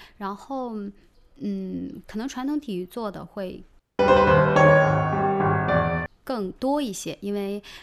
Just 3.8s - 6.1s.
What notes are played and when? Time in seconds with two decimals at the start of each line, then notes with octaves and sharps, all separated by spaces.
3.99 G3 B4
4.08 C5
4.16 B4
4.27 D#2 C5
4.56 D#3 C#5
4.84 G#1
5.12 G3
5.40 G#1
5.68 E2 D5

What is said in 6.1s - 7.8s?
更多一些，因为